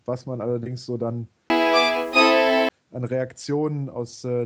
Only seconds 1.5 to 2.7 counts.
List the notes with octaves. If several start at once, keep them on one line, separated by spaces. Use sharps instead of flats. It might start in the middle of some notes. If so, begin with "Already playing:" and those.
Already playing: B3 E4 G#4
D6
C4 E4 A4 D#6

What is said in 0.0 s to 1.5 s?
was man allerdings so dann